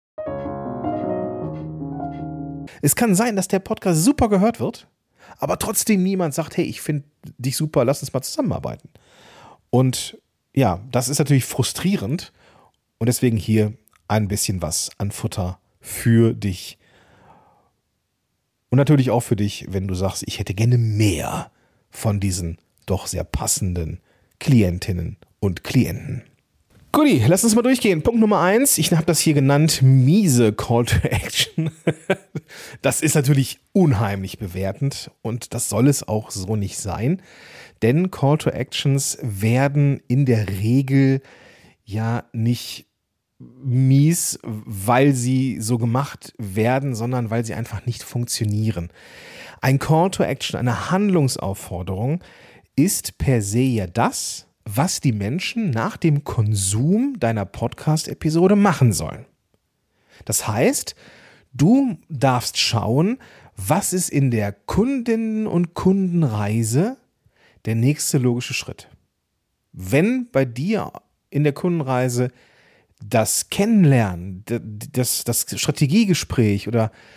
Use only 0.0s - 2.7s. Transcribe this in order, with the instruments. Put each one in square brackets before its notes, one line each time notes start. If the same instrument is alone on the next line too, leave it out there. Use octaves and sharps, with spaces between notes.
[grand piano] D#5
C#2 C#5
C#2
B2
G#2 F5
D#5
F#3 C#5
D#5
F#3
D#2
D#2
C#3
F#5
D#2 F5
D#2
C#3